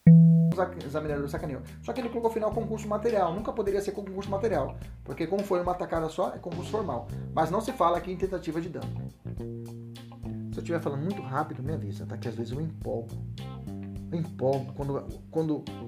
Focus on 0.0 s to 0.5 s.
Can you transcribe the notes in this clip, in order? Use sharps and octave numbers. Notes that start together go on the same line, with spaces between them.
E3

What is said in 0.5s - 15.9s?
os examinadores sacaneou. Só que ele colocou final concurso material. Nunca poderia ser concurso material. Porque como foi uma tacada só, é concurso formal. Mas não se fala aqui em tentativa de dano. Se eu estiver falando muito rápido, me avisa, tá? Que às vezes eu empolgo. Eu empolgo quando, quando